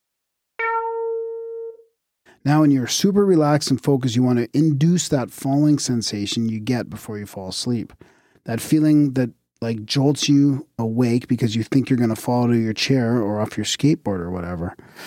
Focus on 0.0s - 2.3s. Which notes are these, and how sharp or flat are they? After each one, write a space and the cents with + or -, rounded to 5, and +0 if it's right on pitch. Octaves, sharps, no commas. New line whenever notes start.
A#4 -35